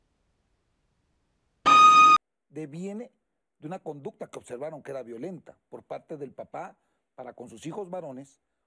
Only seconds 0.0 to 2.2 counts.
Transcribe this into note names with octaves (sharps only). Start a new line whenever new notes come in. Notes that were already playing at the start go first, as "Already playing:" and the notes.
D#6